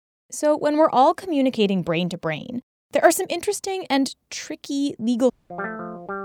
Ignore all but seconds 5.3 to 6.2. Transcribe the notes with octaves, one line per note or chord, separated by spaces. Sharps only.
F3
G3
A3
F3
G3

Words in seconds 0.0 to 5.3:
So, when we're all communicating brain to brain, there are some interesting and tricky legal